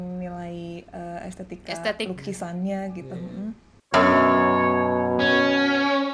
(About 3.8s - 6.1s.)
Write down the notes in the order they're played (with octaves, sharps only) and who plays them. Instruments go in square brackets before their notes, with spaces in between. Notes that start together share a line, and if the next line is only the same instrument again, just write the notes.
[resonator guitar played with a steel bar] F#2 [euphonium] B2 [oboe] C#5
[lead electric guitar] C#4 [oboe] G#5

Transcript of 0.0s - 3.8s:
nilai eh, estetika Estetik. lukisannya gitu. mm.